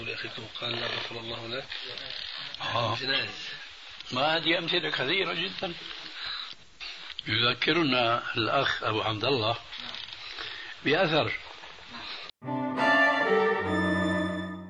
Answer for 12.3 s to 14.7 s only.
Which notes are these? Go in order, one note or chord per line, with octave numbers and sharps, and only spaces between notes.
C3 D4
C#4 D4 D5 E5 F5 A5
G3 G4 A4 A#4
F#2 D#4 E4 A6